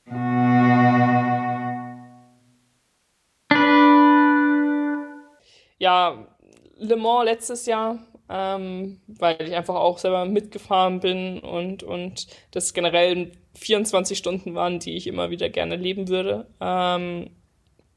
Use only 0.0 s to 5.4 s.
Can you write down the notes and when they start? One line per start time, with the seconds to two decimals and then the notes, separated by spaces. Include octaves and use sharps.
0.11 B2 F#4
3.51 D4 B4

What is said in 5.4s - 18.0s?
ja, Le Mans letztes Jahr, ähm, weil ich einfach auch selber mitgefahren bin und, und das generell 24 Stunden waren, die ich immer wieder gerne leben würde. Ähm,